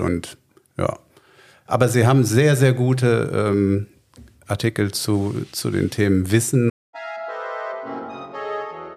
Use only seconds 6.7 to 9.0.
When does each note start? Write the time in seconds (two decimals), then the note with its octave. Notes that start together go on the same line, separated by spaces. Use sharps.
6.95 E5 F5 G#5 A#5
7.28 G4 A4 B4 C5 D#5 E5
7.84 F#2 A2 C3 A#3 C4 C#4
8.09 D2 C#3 D#6
8.33 G#4 A4 C#5 D#5
8.71 E2 E3 F#3